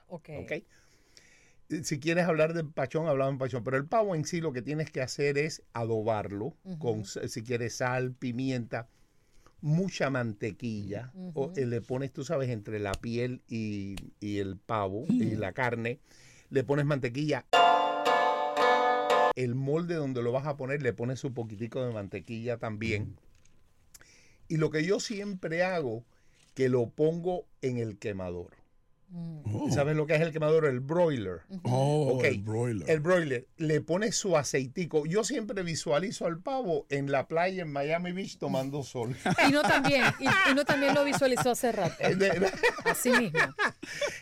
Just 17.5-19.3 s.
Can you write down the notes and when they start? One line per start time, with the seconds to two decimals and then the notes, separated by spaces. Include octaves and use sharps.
17.53 D3 F3 B3 F5
18.05 D3 F3 B3
18.57 D3 F3 B3
19.10 D3 F3 B3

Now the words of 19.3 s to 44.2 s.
El molde donde lo vas a poner, le pones un poquitico de mantequilla también. Y lo que yo siempre hago, que lo pongo en el quemador. Oh, ¿Sabes lo que es el quemador? El broiler. oh, el broiler. El broiler. Le pones su aceitico. Yo siempre visualizo al pavo en la playa en Miami Beach tomando sol. Y no también, y, y no también lo visualizó hace rato. De- Así mismo.